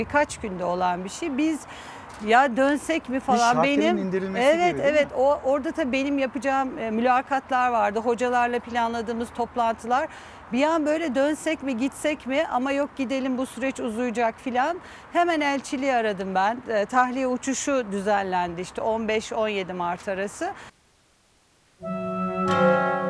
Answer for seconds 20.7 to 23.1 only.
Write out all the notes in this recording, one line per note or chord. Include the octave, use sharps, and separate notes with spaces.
F#3 E5
D#3 C#4 C5